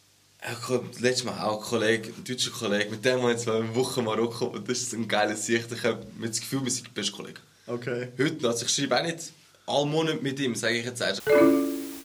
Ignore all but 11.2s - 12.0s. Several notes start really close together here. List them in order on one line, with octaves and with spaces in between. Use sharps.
A4 D5 F4 C#4 E4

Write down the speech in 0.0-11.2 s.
letztes Mal auch ein Kollege, ein deutscher Kollege, mit dem haben wir jetzt eine Woche Marokko und das ist ein geiler Sicht. Ich habe das Gefühl, wir sind die besten Kollegen. Okay. Heute. Also ich schreibe auch nicht alle Monate mit ihm, sage ich jetzt erst.